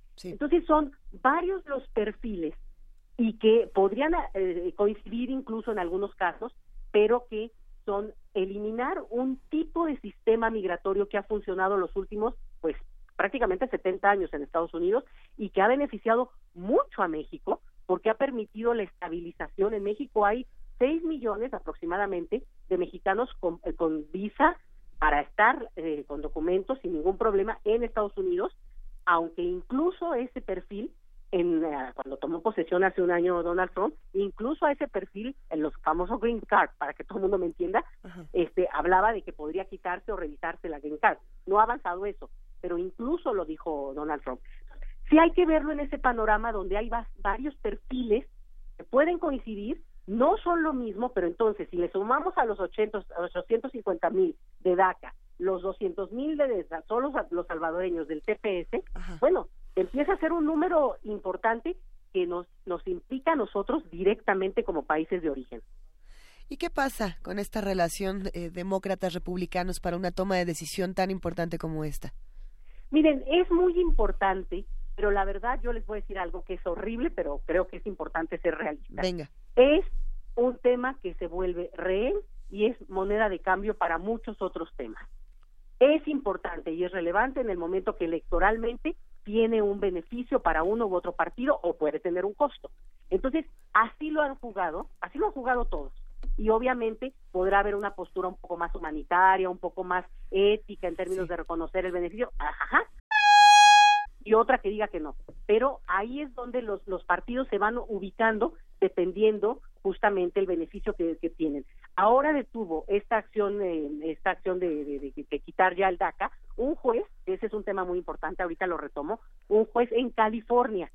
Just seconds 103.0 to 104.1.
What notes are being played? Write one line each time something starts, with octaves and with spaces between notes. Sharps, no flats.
G#5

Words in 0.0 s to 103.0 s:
entonces son varios los perfiles y que podrían eh, coincidir incluso en algunos casos pero que son eliminar un tipo de sistema migratorio que ha funcionado los últimos pues prácticamente 70 años en Estados Unidos y que ha beneficiado mucho a México porque ha permitido la estabilización. En México hay 6 millones aproximadamente de mexicanos con, eh, con visa para estar eh, con documentos sin ningún problema en Estados Unidos, aunque incluso ese perfil, en, eh, cuando tomó posesión hace un año Donald Trump, incluso a ese perfil, en los famosos Green Card, para que todo el mundo me entienda, este, hablaba de que podría quitarse o revisarse la Green Card. No ha avanzado eso, pero incluso lo dijo Donald Trump. Sí hay que verlo en ese panorama donde hay varios perfiles que pueden coincidir, no son lo mismo, pero entonces si le sumamos a los 850 mil de DACA, los 200 mil de solo los salvadoreños del TPS, bueno, empieza a ser un número importante que nos, nos implica a nosotros directamente como países de origen. ¿Y qué pasa con esta relación eh, demócratas-republicanos para una toma de decisión tan importante como esta? Miren, es muy importante, pero la verdad yo les voy a decir algo que es horrible, pero creo que es importante ser realista. Venga es un tema que se vuelve rehén y es moneda de cambio para muchos otros temas. Es importante y es relevante en el momento que electoralmente tiene un beneficio para uno u otro partido o puede tener un costo. Entonces, así lo han jugado, así lo han jugado todos. Y obviamente podrá haber una postura un poco más humanitaria, un poco más ética en términos de reconocer el beneficio, ajá,